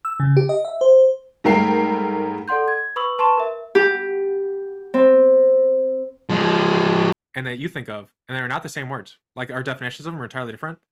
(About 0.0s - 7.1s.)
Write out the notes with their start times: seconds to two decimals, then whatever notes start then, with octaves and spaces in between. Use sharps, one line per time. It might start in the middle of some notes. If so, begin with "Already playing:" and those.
0.05 E6
0.20 C#3
0.37 G4
0.49 D#5
0.65 E5
0.81 C5
1.44 G#2 G3 A3 A#4 G5 C7
2.48 A4 D5 F#5 C6 G6
2.68 G#6
2.96 B4 B5 C#6 D#6 E6 F#7
3.19 B4 A5 C6 C#6 E7
3.37 A#4 E5
3.75 G4
4.94 C4
6.30 F3 G#3